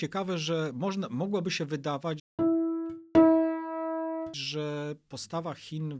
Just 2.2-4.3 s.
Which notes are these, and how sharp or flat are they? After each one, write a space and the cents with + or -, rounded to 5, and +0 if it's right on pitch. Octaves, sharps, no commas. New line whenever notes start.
E4 -5
E4 -35